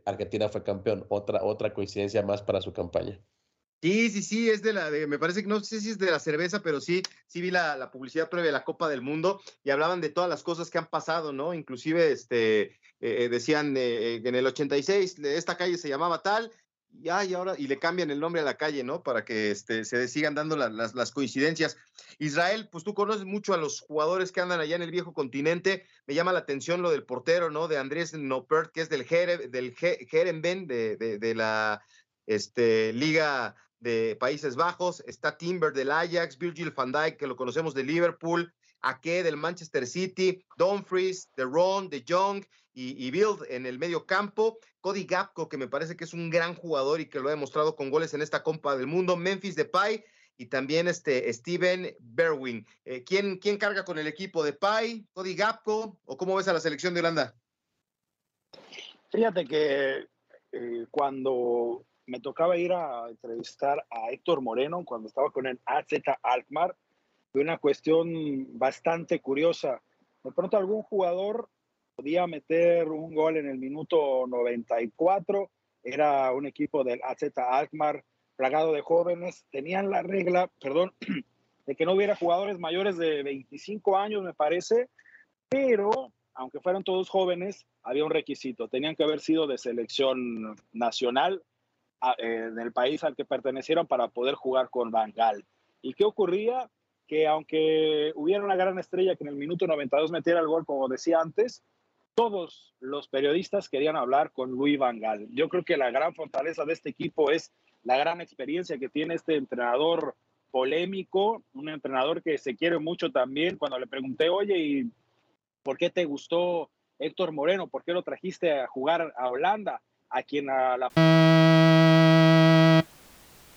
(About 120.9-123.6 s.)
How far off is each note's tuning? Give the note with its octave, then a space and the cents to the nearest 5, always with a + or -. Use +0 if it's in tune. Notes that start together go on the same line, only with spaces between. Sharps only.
E3 -35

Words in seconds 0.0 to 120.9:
Argentina fue campeón. Otra, otra coincidencia más para su campaña. Sí, sí, sí, es de la, de, me parece que no sé si es de la cerveza, pero sí, sí vi la, publicidad previa a la Copa del Mundo y hablaban de todas las cosas que han pasado, ¿no? Inclusive, este, eh, eh decían eh, que en el 86 esta calle se llamaba tal, y, y ahora, y le cambian el nombre a la calle, ¿no? Para que este, se sigan dando la, las, coincidencias. Israel, pues tú conoces mucho a los jugadores que andan allá en el viejo continente, me llama la atención lo del portero, ¿no? De Andrés Nopert, que es del, Jere, del de, de, de la este, Liga de Países Bajos, está Timber del Ajax, Virgil van Dijk, que lo conocemos de Liverpool, Ake del Manchester City, Dumfries, de Ron, de Young y, Bill en el medio campo, Cody Gapco, que me parece que es un gran jugador y que lo ha demostrado con goles en esta Copa del Mundo, Memphis Depay y también este Steven Berwin. Eh, ¿quién, ¿Quién carga con el equipo de Pai, Cody Gapco o cómo ves a la selección de Holanda? Fíjate que eh, cuando me tocaba ir a entrevistar a Héctor Moreno, cuando estaba con el AZ Alkmaar, fue una cuestión bastante curiosa. De pronto algún jugador podía meter un gol en el minuto 94, era un equipo del AZ Alkmaar plagado de jóvenes, tenían la regla, perdón, de que no hubiera jugadores mayores de 25 años, me parece, pero aunque fueran todos jóvenes, había un requisito, tenían que haber sido de selección nacional eh, del país al que pertenecieron para poder jugar con Bangal. ¿Y qué ocurría? Que aunque hubiera una gran estrella que en el minuto 92 metiera el gol, como decía antes, todos los periodistas querían hablar con Luis Vangal. Yo creo que la gran fortaleza de este equipo es la gran experiencia que tiene este entrenador polémico, un entrenador que se quiere mucho también. Cuando le pregunté, oye, ¿y por qué te gustó Héctor Moreno? ¿Por qué lo trajiste a jugar a Holanda? A quien a la